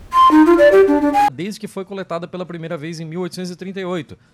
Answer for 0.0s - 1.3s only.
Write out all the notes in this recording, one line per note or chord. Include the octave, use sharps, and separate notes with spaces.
C6
D#4
F4
D5
G4
D4
D4
G#5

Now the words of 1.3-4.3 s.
desde que foi coletada pela primeira vez em 1838.